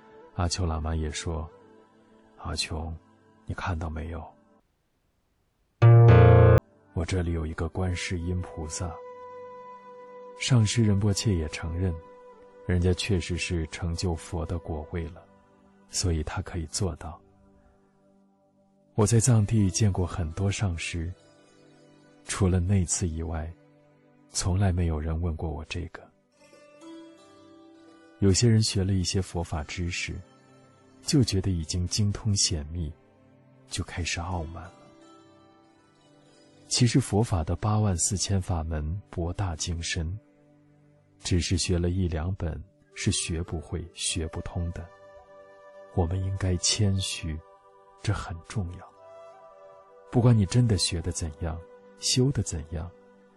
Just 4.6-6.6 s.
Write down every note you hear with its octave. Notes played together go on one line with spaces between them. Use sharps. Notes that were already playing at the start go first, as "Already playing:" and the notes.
A#2
F2